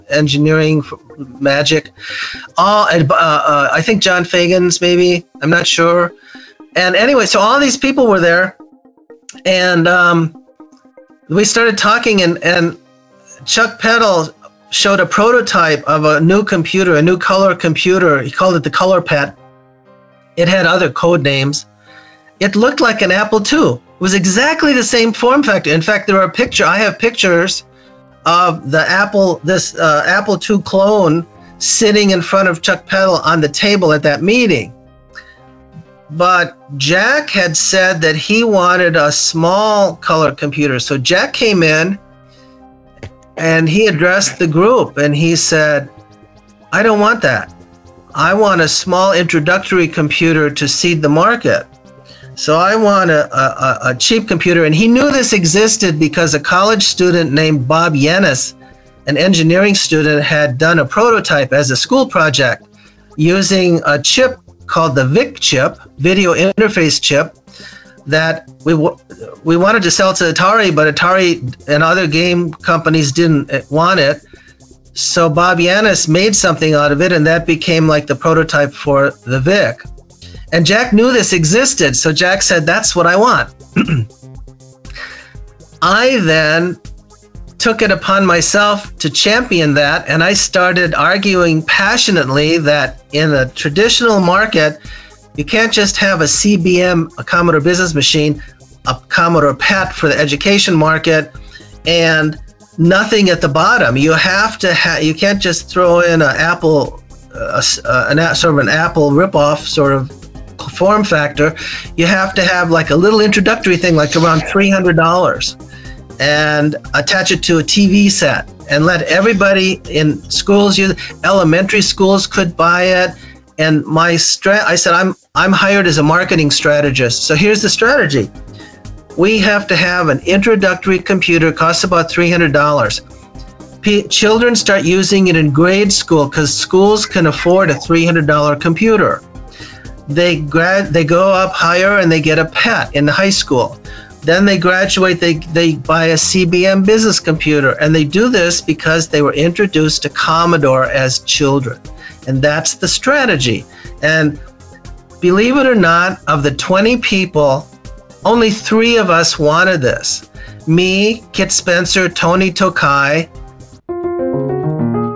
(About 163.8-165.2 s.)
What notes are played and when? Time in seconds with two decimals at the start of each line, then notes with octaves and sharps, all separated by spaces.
163.89 F4
164.04 F4
164.19 C4
164.33 C#3
164.49 F#4
164.63 D#3
164.79 A#2
164.94 G#4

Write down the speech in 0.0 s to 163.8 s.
engineering for Magic. All, and, uh, uh, I think John Feagans maybe. I'm not sure. And anyway, so all these people were there, and um, we started talking, and and Chuck Peddle showed a prototype of a new computer, a new color computer. He called it the Color Pet. It had other code names. It looked like an Apple II. It was exactly the same form factor. In fact, there are picture. I have pictures of the Apple, this uh, Apple II clone, sitting in front of Chuck Peddle on the table at that meeting. But Jack had said that he wanted a small color computer. So Jack came in and he addressed the group and he said, I don't want that. I want a small introductory computer to seed the market. So I want a, a, a cheap computer. And he knew this existed because a college student named Bob Yannes, an engineering student, had done a prototype as a school project using a chip called the VIC chip, video interface chip, that we w- we wanted to sell to Atari, but Atari and other game companies didn't uh, want it. So Bob Yannes made something out of it, and that became like the prototype for the VIC. And Jack knew this existed, so Jack said, "That's what I want." I then took it upon myself to champion that, and I started arguing passionately that in a traditional market, you can't just have a CBM, a Commodore Business Machine, a Commodore PET for the education market, and nothing at the bottom. You have to have. You can't just throw in an Apple, uh, uh, an a- sort of an Apple ripoff sort of form factor. You have to have like a little introductory thing, like around three hundred dollars, and attach it to a TV set, and let everybody in schools use. Elementary schools could buy it. And my strat, I said, I'm I'm hired as a marketing strategist. So here's the strategy we have to have an introductory computer costs about $300 P- children start using it in grade school because schools can afford a $300 computer they grad they go up higher and they get a pet in high school then they graduate they, they buy a cbm business computer and they do this because they were introduced to commodore as children and that's the strategy and believe it or not of the 20 people only three of us wanted this. Me, Kit Spencer, Tony Tokai.